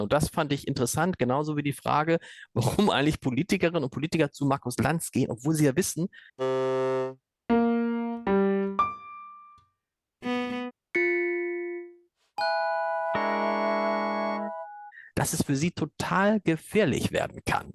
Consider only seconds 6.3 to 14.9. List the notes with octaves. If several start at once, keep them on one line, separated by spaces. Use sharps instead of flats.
C3
A#3
G3
D6
B3
F4 A6 B6 C#7
E5 G#5 B5 F#6
G#3 D4 E4 A#4 C#6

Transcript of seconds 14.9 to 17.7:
dass es für sie total gefährlich werden kann.